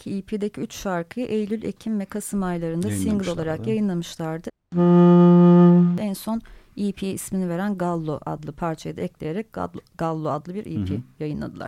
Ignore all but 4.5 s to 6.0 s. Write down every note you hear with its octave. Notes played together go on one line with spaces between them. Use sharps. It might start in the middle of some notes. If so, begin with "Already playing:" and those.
F3